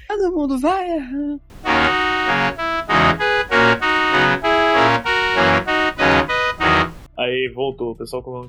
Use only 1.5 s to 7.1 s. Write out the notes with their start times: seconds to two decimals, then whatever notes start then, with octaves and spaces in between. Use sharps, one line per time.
1.64 D#2 D#3 A#3 C#4 D#4 F#4
2.27 C#3 F#3 A#3 C#4
2.58 E4
2.89 E2 C#3 E3 G#3 D#4 F#4
3.19 G#4 B4
3.50 A#2 A#3 C#4 F#4 A#4
3.81 D#4 F#4
4.12 C#3 F#3 B3
4.43 E4 G#4
4.74 A#2 A#3 C#4
5.05 F#4 A#4
5.35 F#2 E3 A#3 C#4
5.66 D#4 F#4
5.98 D#2 C#3 F#3 C#4 B4 D#5
6.28 B4 D#5
6.60 E2 D#3 F#3 D#4 F#4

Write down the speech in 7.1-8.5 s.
Aí voltou, o pessoal como